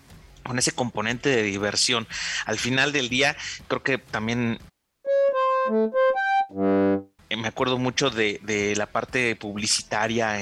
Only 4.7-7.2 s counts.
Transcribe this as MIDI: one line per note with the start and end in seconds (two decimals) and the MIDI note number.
5.07 5.28 73
5.33 5.67 72
5.68 5.85 57
5.94 6.09 72
6.16 6.40 79
6.52 6.94 43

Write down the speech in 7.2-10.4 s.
me acuerdo mucho de, la parte publicitaria